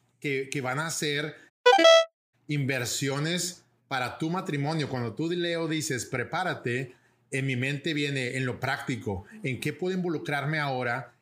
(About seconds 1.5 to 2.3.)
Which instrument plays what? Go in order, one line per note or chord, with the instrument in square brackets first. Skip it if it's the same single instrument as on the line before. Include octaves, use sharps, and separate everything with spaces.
[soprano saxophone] B4
G5
E4
E5